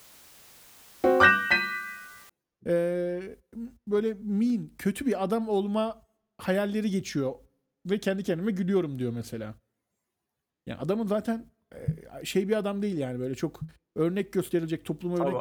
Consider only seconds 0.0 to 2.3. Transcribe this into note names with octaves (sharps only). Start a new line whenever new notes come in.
C4 F#4
D6 F#6 G6 A#6 E7
G6 B6 D#7